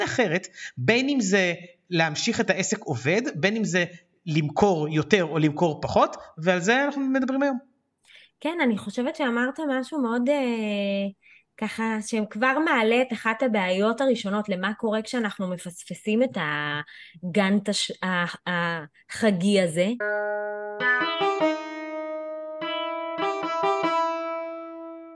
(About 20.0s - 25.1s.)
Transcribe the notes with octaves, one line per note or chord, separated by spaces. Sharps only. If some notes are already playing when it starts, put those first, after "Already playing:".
Already playing: G#3
B3
E4
G4
D#4
E4
E4
G4
E4
G4
E4